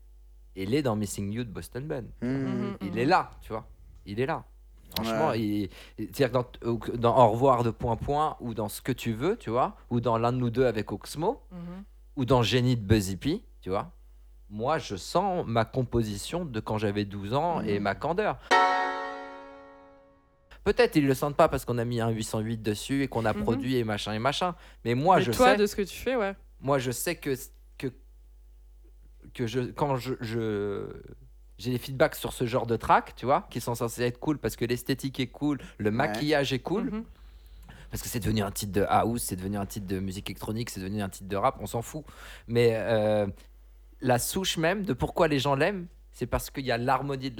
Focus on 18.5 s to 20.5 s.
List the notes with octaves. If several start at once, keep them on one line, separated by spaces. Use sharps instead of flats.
C#4 F#4 A4 A#5